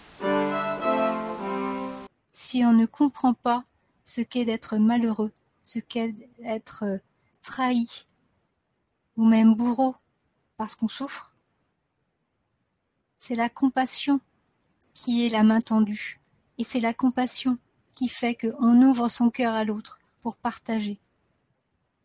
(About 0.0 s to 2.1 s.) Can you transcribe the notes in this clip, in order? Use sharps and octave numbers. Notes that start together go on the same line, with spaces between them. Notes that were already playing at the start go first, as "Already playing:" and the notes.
D3 G3 D4 D5
E5
F3 A3 C4 E5
G3 C4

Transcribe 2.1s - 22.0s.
si on ne comprend pas ce qu'est d'être malheureux, ce qu'est d'être euh, trahi, ou même bourreau, parce qu'on souffre. C'est la compassion qui est la main tendue, et c'est la compassion qui fait qu'on ouvre son cœur à l'autre pour partager.